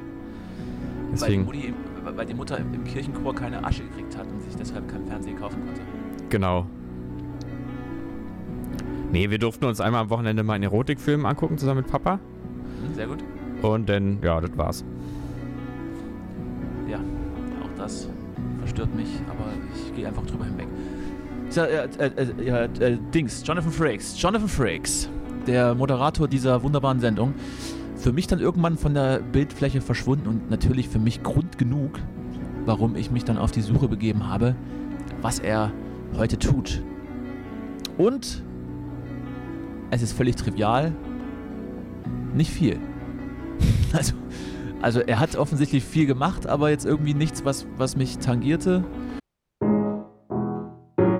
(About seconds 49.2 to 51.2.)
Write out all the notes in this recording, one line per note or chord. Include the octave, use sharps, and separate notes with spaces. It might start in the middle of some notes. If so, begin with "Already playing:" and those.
A1 A2 G#3 D#4
E2 B2 G#3
A2 F#3 C#4